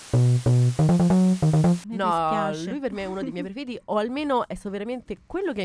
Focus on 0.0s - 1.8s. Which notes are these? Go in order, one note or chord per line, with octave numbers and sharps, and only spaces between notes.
B2
B2
D#3
F3
F3
F#3
D#3
D#3
F3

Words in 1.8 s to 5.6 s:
Mi no, dispiace. lui per me è uno dei miei preferiti, o almeno è stato veramente quello che